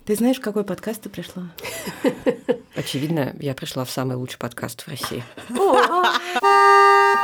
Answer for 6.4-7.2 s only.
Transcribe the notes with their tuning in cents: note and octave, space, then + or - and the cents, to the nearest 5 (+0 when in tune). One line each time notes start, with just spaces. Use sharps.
G4 +30 A#5 -15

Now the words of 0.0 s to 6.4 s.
Ты знаешь, в какой подкаст ты пришла? Очевидно, я пришла в самый лучший подкаст в России.